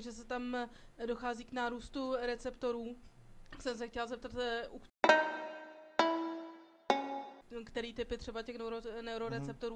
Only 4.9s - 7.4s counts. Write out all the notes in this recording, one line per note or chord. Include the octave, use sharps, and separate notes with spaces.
E4
D#4
E4
C#4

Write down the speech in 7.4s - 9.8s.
který typy třeba těch neuro, neuroreceptorů